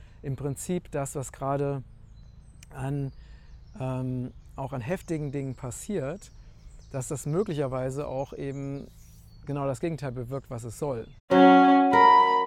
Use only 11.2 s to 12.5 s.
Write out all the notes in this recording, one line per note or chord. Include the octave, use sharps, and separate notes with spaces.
F#3 C#4
A#4 B5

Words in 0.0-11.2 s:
im Prinzip das, was gerade an ähm, auch an heftigen Dingen passiert, dass das möglicherweise auch eben genau das Gegenteil bewirkt, was es soll.